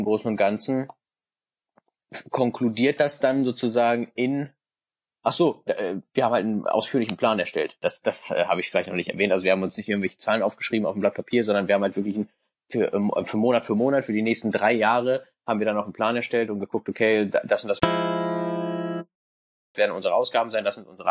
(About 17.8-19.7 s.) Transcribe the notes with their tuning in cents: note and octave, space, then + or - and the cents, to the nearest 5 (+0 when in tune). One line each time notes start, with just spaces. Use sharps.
F3 -5 G#3 +0 E4 +0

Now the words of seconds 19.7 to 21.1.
werden unsere Ausgaben sein, das sind unsere